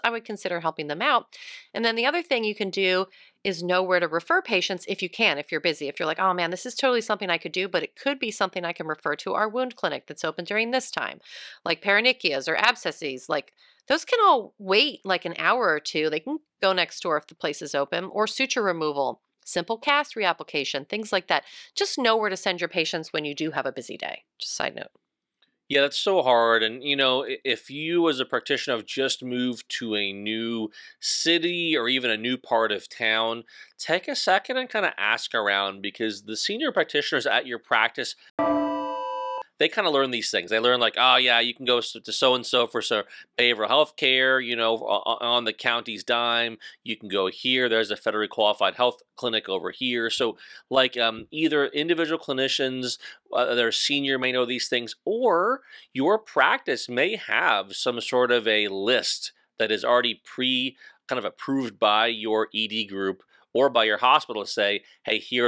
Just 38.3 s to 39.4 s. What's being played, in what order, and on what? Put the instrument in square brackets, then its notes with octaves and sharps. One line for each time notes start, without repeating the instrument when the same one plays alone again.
[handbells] D4 E5 D6 [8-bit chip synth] C5 A5 B5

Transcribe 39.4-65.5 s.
they kind of learn these things. They learn, like, oh, yeah, you can go to so and so for some behavioral health care, you know, on the county's dime. You can go here. There's a federally qualified health clinic over here. So, like, um, either individual clinicians, uh, their senior may know these things, or your practice may have some sort of a list that is already pre kind of approved by your ED group or by your hospital to say, hey, here